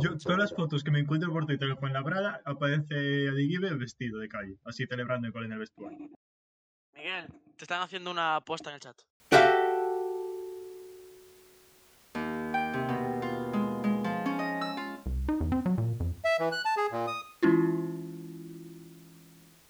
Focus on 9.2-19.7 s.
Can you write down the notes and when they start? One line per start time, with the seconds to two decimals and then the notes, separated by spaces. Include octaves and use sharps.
9.32 F#4 G4 A4 E5 F5
12.15 D#2
12.54 G5
12.73 C3
12.89 B2
13.22 F4
13.53 G#3
13.84 G#3
14.04 F3
14.26 C#4
14.39 D#5
14.61 E6
14.77 F4
15.06 C2
15.29 D#4
15.41 E2
15.52 C4
15.66 F#3
15.78 A#2
16.00 F2
16.25 E5
16.40 E3
16.52 F#6
16.65 A5
16.77 G#4
16.92 A#2
17.07 D#6
17.43 E3 G#3 C#4 E4 F4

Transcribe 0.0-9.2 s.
Yo, mucho, todas las pero- fotos que me encuentro por Twitter en Fuenlabrada aparece Adiguibe vestido de calle, así celebrando el gol en el vestuario. Miguel, te están haciendo una apuesta en el chat.